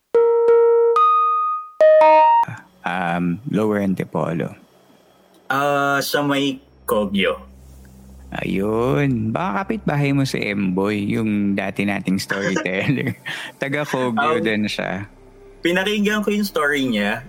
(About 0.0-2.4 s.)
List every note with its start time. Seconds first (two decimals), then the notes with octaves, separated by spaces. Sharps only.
0.15 A#4
0.48 A#4
0.96 D#6
1.81 D#5
2.01 A#5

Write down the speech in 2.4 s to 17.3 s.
um, Lower Antipolo? Uh, sa may Kogyo. Ayun. Baka kapit-bahay mo si Emboy, yung dati nating storyteller. Taga Kogyo um, din siya. Pinakinggan ko yung story niya.